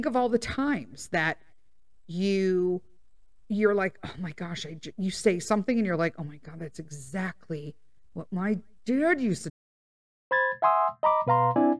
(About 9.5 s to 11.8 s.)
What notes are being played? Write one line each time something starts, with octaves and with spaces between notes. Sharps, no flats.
C5 B5 G#6 A6
E5 F#5 G#5 C6 D#6 E6
D#5 A#5 B5 D6
B2 B4 F5 A#5 C6
C4 D4 E4 D5 G#5